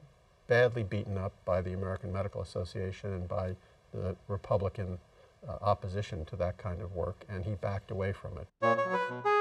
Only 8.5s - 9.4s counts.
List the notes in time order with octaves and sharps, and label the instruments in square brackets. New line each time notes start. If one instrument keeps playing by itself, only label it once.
[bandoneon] A#2 C#5
C#5
F#3
B4
B2
G#4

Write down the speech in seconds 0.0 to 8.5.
badly beaten up by the American Medical Association and by the Republican uh, opposition to that kind of work, and he backed away from it.